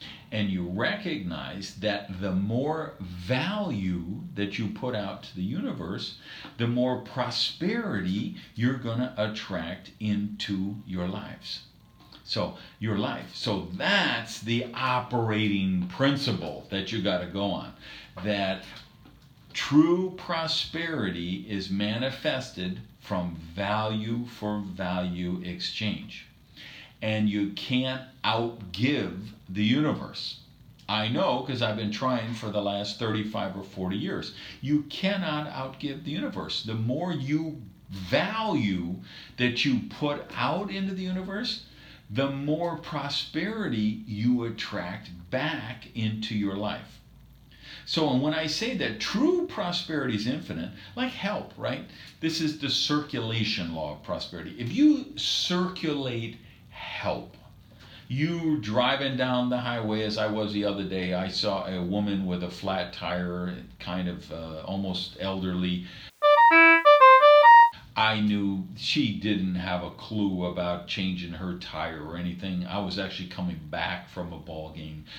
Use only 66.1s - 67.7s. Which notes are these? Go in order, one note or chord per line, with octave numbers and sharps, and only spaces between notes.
D5
A#5
E4
D5
C5
D5
A#5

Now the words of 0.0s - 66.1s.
And you recognize that the more value that you put out to the universe, the more prosperity you're going to attract into your lives. So, your life. So, that's the operating principle that you got to go on. That True prosperity is manifested from value for value exchange. And you can't outgive the universe. I know because I've been trying for the last 35 or 40 years. You cannot outgive the universe. The more you value that you put out into the universe, the more prosperity you attract back into your life. So when I say that true prosperity is infinite, like help, right? This is the circulation law of prosperity. If you circulate help, you driving down the highway as I was the other day, I saw a woman with a flat tire, kind of uh, almost elderly.